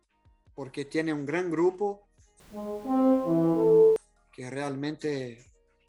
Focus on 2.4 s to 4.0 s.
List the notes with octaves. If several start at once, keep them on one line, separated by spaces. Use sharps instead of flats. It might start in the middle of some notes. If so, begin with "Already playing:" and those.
G#3
C4
E3
A4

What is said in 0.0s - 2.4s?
porque tiene un gran grupo,